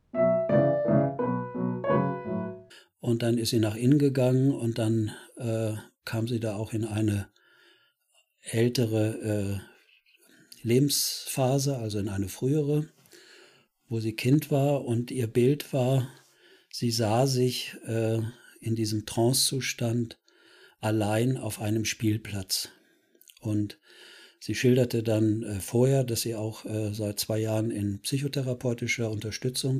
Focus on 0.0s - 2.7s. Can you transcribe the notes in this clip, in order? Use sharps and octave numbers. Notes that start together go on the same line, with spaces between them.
B2 F#3 E5
C#3 E3 D5
C#3 E3
B2 F#3 B4
B2 F#3
C#5
C#3 F#3 B4
A2 F#3